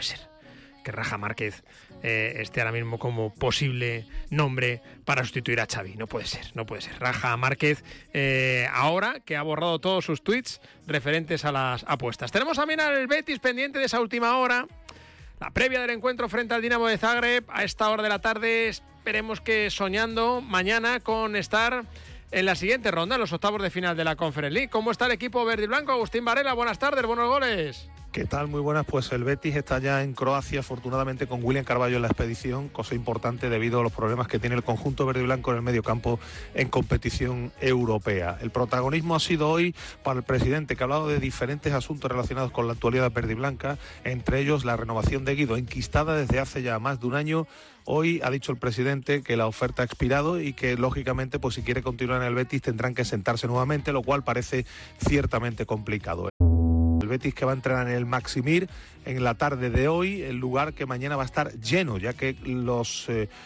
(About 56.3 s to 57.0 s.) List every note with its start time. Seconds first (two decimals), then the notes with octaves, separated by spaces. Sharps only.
56.40 F2
56.45 E2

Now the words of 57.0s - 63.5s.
El Betis que va a entrenar en el Maximir en la tarde de hoy, el lugar que mañana va a estar lleno, ya que los eh,